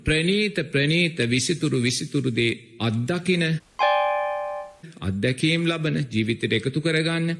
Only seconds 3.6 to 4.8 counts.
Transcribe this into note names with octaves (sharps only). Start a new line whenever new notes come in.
D5 G5 G#5 C6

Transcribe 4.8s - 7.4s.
අත්දැකීම් ලබන ජීවිතයට එකතු කරගන්න.